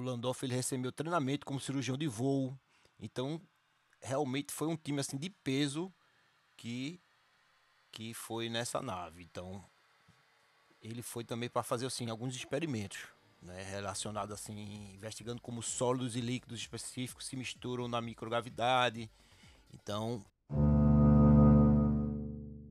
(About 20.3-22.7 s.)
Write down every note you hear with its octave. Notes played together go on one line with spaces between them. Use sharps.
D2 B2